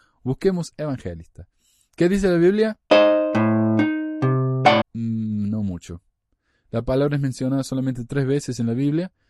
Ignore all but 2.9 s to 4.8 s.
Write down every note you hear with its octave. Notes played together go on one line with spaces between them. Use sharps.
D#4 C5 D#5
A2
D#4
C3
A2 D5 F#5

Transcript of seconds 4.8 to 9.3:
Mm, no mucho. La palabra es mencionada solamente tres veces en la Biblia,